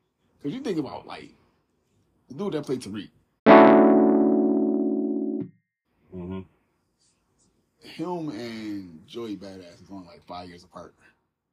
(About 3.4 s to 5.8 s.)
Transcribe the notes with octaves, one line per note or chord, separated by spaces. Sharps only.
A3 C#4 D4 E4 F#4